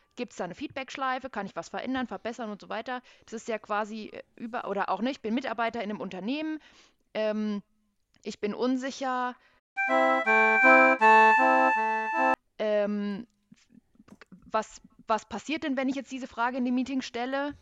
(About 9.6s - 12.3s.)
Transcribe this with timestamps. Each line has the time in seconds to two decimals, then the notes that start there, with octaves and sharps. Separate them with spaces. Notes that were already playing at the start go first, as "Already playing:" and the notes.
9.77 G5
9.89 C4 E4 E5
10.26 A3 G5
10.63 C4 E4
11.01 A3 A5
11.38 C4 E4
11.76 A3
12.13 C4 E4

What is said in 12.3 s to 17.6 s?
ähm, was was passiert denn, wenn ich jetzt diese Frage in dem Meeting stelle?